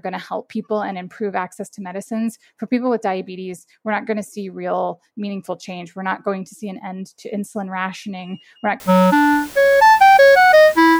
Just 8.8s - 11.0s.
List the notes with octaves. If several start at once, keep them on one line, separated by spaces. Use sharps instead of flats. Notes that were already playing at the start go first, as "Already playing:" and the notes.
F#3
D4
C#5
A5
G5
C#5
F#5
D#5
E4